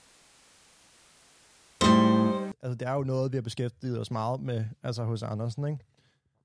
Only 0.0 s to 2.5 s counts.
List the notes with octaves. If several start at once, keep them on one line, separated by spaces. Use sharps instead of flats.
A2 G3 G#3 D#4 E4 C5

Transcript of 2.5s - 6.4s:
altså, det er jo noget, vi har beskæftiget os meget med, altså hos Andersen, ikke?